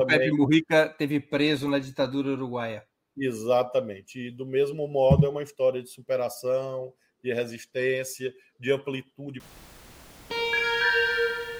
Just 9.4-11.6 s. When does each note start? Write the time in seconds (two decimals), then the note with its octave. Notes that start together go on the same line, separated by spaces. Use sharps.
10.31 A#4
10.53 G#6 D7
10.81 G6 A6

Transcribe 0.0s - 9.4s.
o Pepe Mujica teve preso na ditadura uruguaia. Exatamente. E do mesmo modo é uma história de superação, de resistência, de amplitude